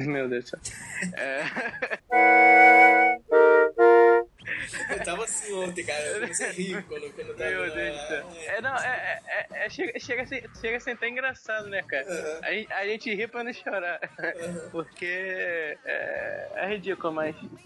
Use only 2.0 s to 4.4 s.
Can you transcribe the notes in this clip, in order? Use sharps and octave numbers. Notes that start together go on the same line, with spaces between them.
A#3 E4 B4 C#5 F#5
D#4 G4 A4 A#4
F4 A#4